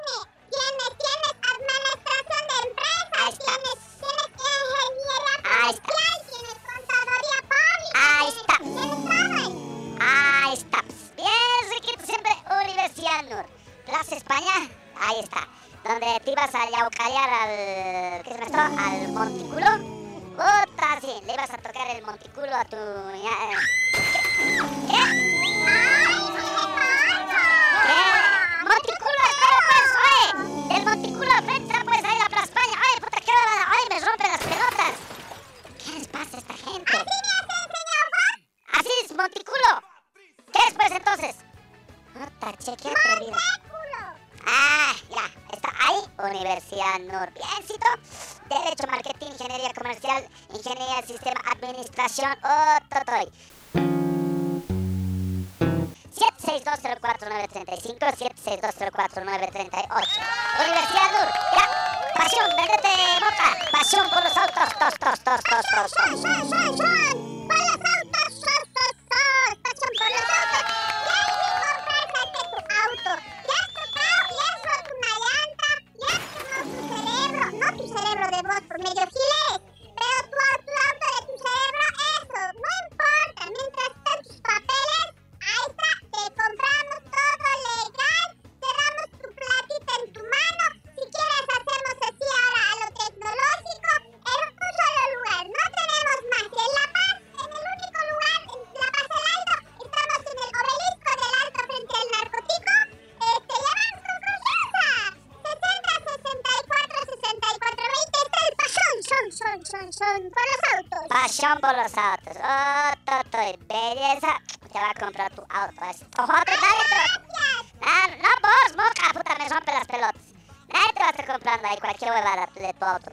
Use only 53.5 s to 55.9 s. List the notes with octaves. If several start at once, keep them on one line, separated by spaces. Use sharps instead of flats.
D#3 F3 A#3 C#4
F#2
F#2 C3 D#3 E3